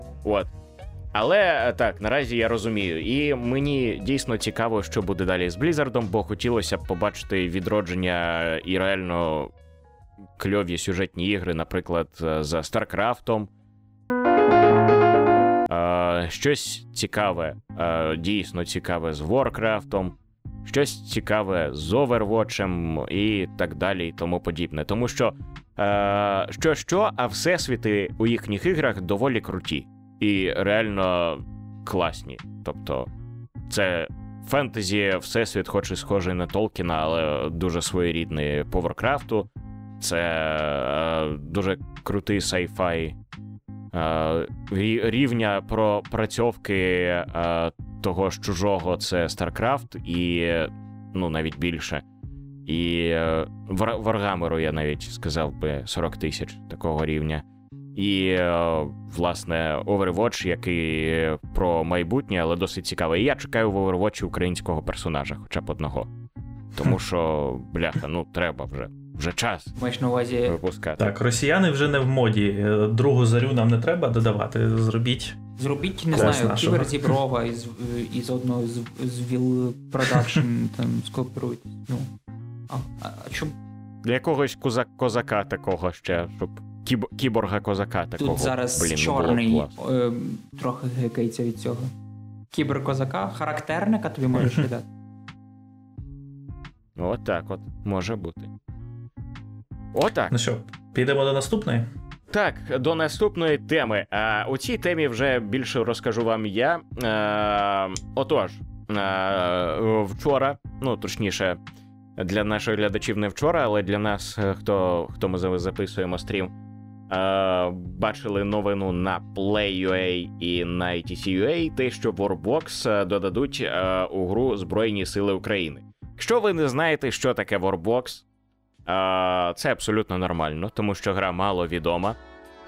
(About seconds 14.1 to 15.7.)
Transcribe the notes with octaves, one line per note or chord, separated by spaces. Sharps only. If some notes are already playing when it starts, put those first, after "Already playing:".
Already playing: B3
D4 F4
G#4
A2 F4
G#4
A2
F4
A2 G#4
F4
D4 G#4
F4
B3